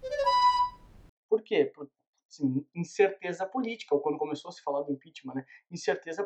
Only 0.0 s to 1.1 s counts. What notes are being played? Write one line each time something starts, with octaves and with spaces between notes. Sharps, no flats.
C5
D5
C#5
B5